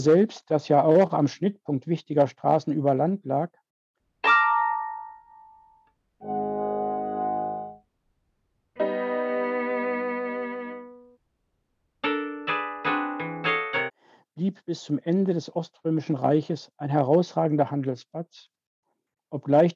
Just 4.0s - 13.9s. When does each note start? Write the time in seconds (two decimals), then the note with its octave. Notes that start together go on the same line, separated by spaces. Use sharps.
4.24 A5 A#5 D6 F6
6.23 G#1 G#3 F#5
8.80 G3 B3 D#4
12.04 D4 A4 A#4 D5
12.47 G#4 B4 D5 E5
12.84 C4 D4 F#4 G#4 B4
13.20 E3
13.44 F#4 A4 C#5 D#5 F5
13.73 C3 A#4 C#5 F#5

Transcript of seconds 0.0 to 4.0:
selbst, das ja auch am Schnittpunkt wichtiger Straßen über Land lag,